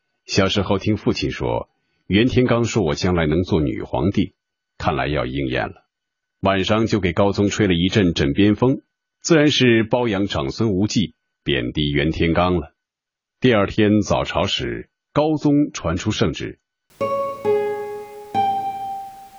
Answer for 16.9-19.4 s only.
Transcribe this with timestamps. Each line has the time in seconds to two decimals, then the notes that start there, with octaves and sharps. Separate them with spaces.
17.01 C#5
17.45 G#4
18.34 G5